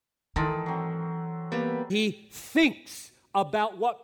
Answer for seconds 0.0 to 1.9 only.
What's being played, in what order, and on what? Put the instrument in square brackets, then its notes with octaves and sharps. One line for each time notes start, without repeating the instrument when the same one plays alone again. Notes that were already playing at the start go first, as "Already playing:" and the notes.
[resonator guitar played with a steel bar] G#2 D#3 [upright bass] E3 [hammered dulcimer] A4
[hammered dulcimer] F#3 C4
[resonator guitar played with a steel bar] G3 [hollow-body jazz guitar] A#3 B3